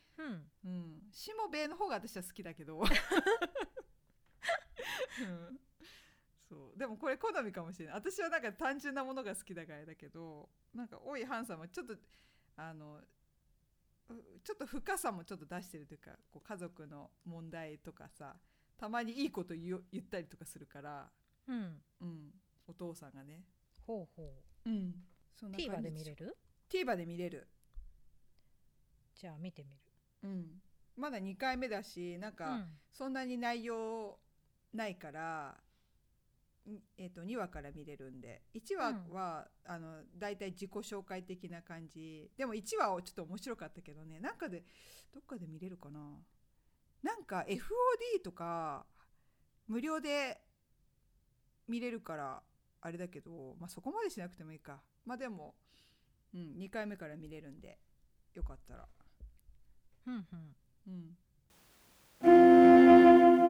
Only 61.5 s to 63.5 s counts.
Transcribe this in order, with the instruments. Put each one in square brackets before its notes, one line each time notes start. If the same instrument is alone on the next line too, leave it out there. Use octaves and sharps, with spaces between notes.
[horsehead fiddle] C4 F4